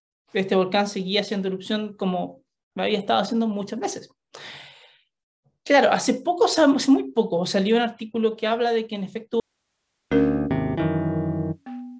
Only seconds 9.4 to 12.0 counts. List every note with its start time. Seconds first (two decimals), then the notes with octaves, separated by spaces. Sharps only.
10.12 D2 C#4 A#4
10.51 G#1 D#2 C3
10.77 F#2 D#3 E3
11.66 B3